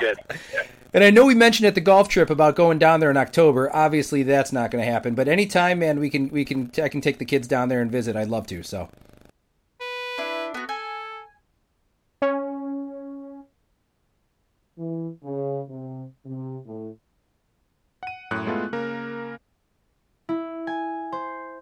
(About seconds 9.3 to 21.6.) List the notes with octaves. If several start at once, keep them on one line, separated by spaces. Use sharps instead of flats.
B4
D4 E4
B3 F#4
A4 G#5
C#4
E3
C#3
C3
C3
A2
F#5 D#7
F#2 A2 F#6 C#7
G#3 A3 B3 E4 F4 A4
C#3 A#3 A#4
E4
G#5
C5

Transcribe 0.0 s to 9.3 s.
Good. Yeah. And I know we mentioned at the golf trip about going down there in October. Obviously, that's not going to happen. But anytime, man, we can we can I can take the kids down there and visit. I'd love to. So,